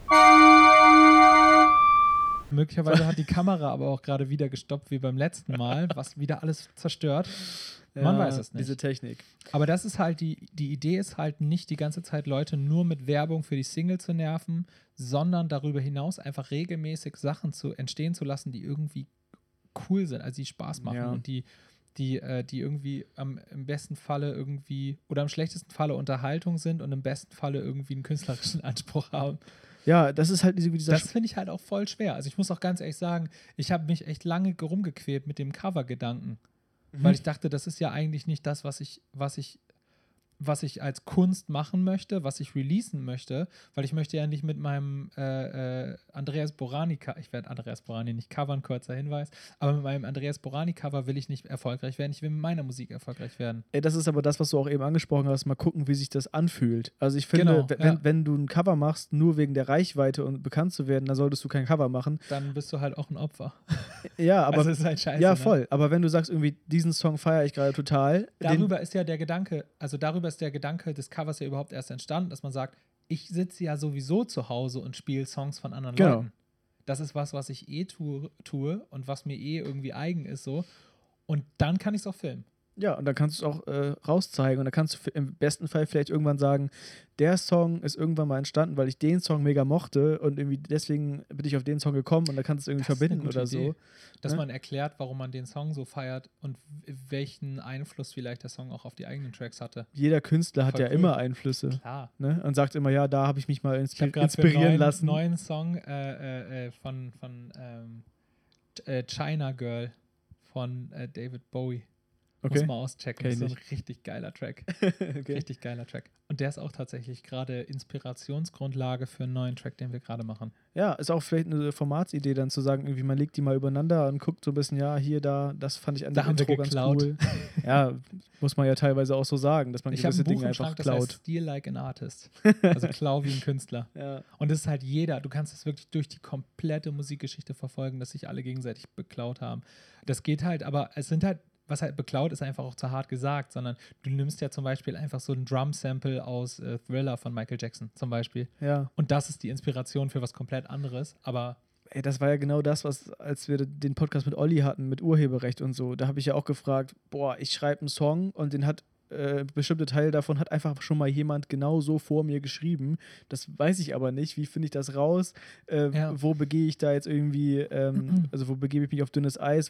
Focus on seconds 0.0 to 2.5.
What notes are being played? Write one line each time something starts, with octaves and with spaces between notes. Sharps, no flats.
D#4 F#5 D6 C7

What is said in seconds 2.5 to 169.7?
Möglicherweise hat die Kamera aber auch gerade wieder gestoppt wie beim letzten Mal, was wieder alles zerstört. Man weiß es nicht. Diese Technik. Aber das ist halt die, die Idee ist halt nicht die ganze Zeit Leute nur mit Werbung für die Single zu nerven, sondern darüber hinaus einfach regelmäßig Sachen zu entstehen zu lassen, die irgendwie cool sind, also die Spaß machen Ja. und die, die, äh, die irgendwie am, im besten Falle irgendwie oder im schlechtesten Falle Unterhaltung sind und im besten Falle irgendwie einen künstlerischen Anspruch haben. Ja, das ist halt diese, dieser Das finde ich halt auch voll schwer. Also ich muss auch ganz ehrlich sagen, ich habe mich echt lange rumgequält mit dem Cover-Gedanken. Mhm. Weil ich dachte, das ist ja eigentlich nicht das, was ich, was ich, was ich als Kunst machen möchte, was ich releasen möchte, weil ich möchte ja nicht mit meinem äh, äh, Andreas Borani, ich werde Andreas Borani nicht covern, kurzer Hinweis, aber mit meinem Andreas Borani Cover will ich nicht erfolgreich werden, ich will mit meiner Musik erfolgreich werden. Ey, das ist aber das, was du auch eben angesprochen hast, mal gucken, wie sich das anfühlt. Also ich finde, Genau, w- ja. wenn, wenn du ein Cover machst, nur wegen der Reichweite und bekannt zu werden, dann solltest du kein Cover machen. Dann bist du halt auch ein Opfer. Ja, aber also ist halt scheiße. ja, ne? voll. Aber wenn du sagst, irgendwie, diesen Song feiere ich gerade total, Darüber ist ja der Gedanke, also darüber ist der Gedanke des Covers ja überhaupt erst entstanden, dass man sagt, ich sitze ja sowieso zu Hause und spiele Songs von anderen Genau. Leuten. Das ist was, was ich eh tue, tue und was mir eh irgendwie eigen ist so. Und dann kann ich es auch filmen. Ja, und dann kannst du es auch äh, rauszeigen und dann kannst du im besten Fall vielleicht irgendwann sagen, der Song ist irgendwann mal entstanden, weil ich den Song mega mochte und irgendwie deswegen bin ich auf den Song gekommen und dann kannst du es irgendwie Das verbinden oder so. Idee. Dass Ne? man erklärt, warum man den Song so feiert und welchen Einfluss vielleicht der Song auch auf die eigenen Tracks hatte. Jeder Künstler hat Voll ja cool. immer Einflüsse. Klar. Ne? Und sagt immer, ja, da habe ich mich mal Ich inspir gerade inspirieren einen neuen, lassen. neuen Song äh, äh, äh, von, von ähm, äh, China Girl von äh, David Bowie. Muss Okay. mal auschecken. Kenn Das ist ein richtig geiler Track. okay. Richtig geiler Track. Und der ist auch tatsächlich gerade Inspirationsgrundlage für einen neuen Track, den wir gerade machen. Ja, ist auch vielleicht eine Formatsidee, dann zu sagen, irgendwie, man legt die mal übereinander und guckt so ein bisschen, ja, hier, da, das fand ich an Da dem haben wir Intro ganz geklaut. cool. Ja, muss man ja teilweise auch so sagen, dass man Ich gewisse ein Buch Dinge einfach Schrank, das klaut. heißt Steal Like an Artist. Also klau wie ein Künstler. Ja. Und das ist halt jeder. Du kannst es wirklich durch die komplette Musikgeschichte verfolgen, dass sich alle gegenseitig beklaut haben. Das geht halt, aber es sind halt, was halt beklaut ist einfach auch zu hart gesagt, sondern du nimmst ja zum Beispiel einfach so ein Drum-Sample aus äh, Thriller von Michael Jackson zum Beispiel. ja. Und das ist die Inspiration für was komplett anderes. Aber Ey, das war ja genau das, was, als wir den Podcast mit Olli hatten, mit Urheberrecht und so, da habe ich ja auch gefragt, boah, ich schreibe einen Song und den hat äh, bestimmte Teil davon hat einfach schon mal jemand genau so vor mir geschrieben. Das weiß ich aber nicht. Wie finde ich das raus? Äh, Ja. Wo begehe ich da jetzt irgendwie, ähm, also wo begebe ich mich auf dünnes Eis,